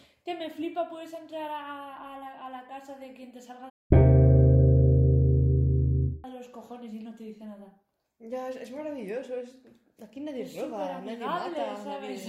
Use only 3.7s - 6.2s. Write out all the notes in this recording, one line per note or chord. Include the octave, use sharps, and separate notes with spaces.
D#2 C3